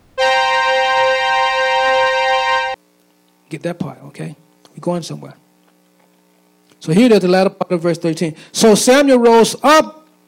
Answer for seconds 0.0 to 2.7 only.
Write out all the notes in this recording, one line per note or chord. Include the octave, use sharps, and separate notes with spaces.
C5 G5 A#5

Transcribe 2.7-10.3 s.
Get that part, okay? We're going somewhere. So here there's the latter part of verse 13. So Samuel rose up